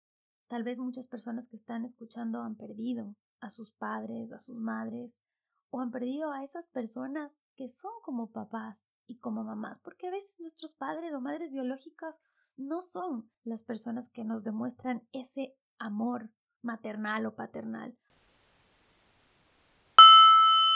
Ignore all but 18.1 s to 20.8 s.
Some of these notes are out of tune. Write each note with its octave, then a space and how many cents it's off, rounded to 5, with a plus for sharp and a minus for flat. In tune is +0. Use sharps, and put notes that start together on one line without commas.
E6 -5